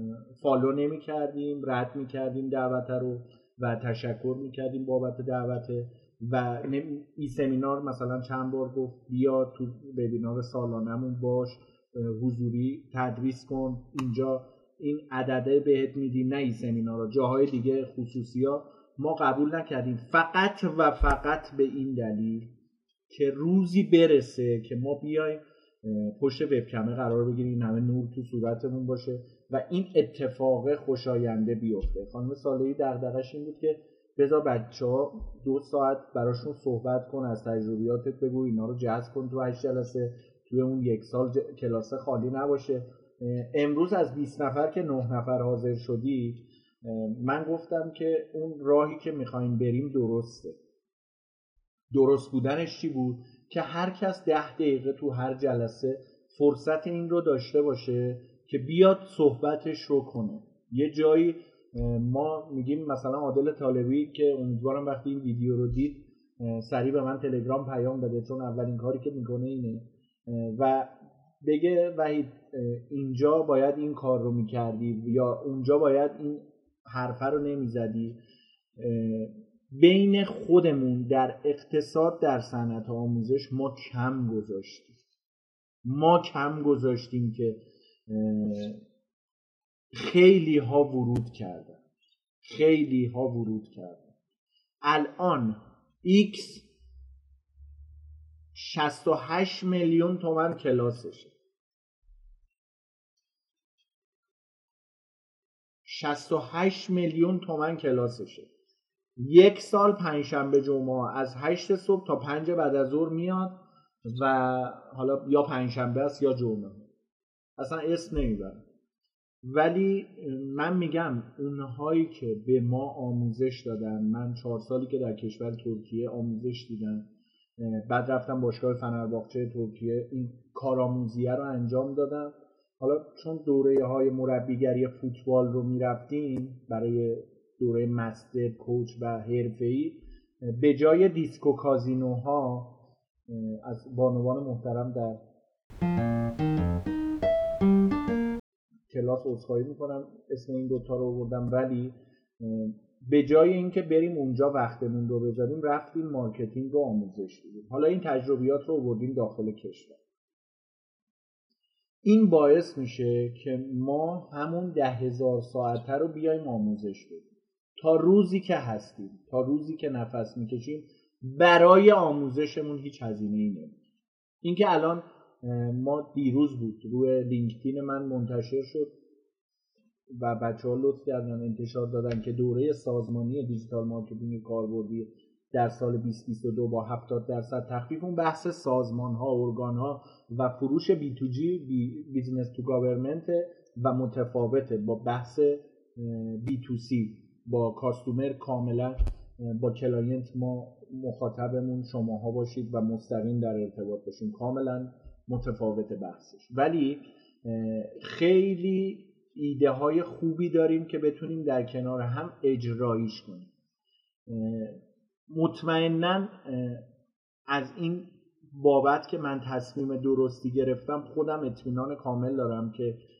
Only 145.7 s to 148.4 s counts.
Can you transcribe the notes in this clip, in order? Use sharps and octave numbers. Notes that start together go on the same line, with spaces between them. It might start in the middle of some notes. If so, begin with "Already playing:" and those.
F3
A#2
D#3
F2
D#4
E5
G3
D4
A#3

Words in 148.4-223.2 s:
کلاس عذرخواهی می‌کنم اسم این دوتا رو بردم ولی به جای اینکه بریم اونجا وقتمون رو بذاریم رفتیم marketing رو آموزش دیدیم. حالا این تجربیات رو بردیم داخل کشور. این باعث میشه که ما همون ده هزار ساعته رو بیایم آموزش بدیم. تا روزی که هستیم تا روزی که نفس می‌کشیم برای آموزشمون هیچ هزینه ای نمی‌دید اینکه الان ما دیروز بود روی لینکدین من منتشر شد و بچه ها لطف کردن انتشار دادن که دوره سازمانی digital marketing کاربردی در سال 2022 با 70 درصد تخفیف اون بحث سازمان ها ارگان ها و فروش B to G business to government و متفاوته با بحث B to C با customer کاملا با client ما مخاطبمون شماها باشید و مستقیم در ارتباط باشیم کاملا متفاوت بحثش. ولی خیلی ایده های خوبی داریم که بتونیم در کنار هم اجرایش کنیم. مطمئنا از این بابت که من تصمیم درستی گرفتم خودم اطمینان کامل دارم که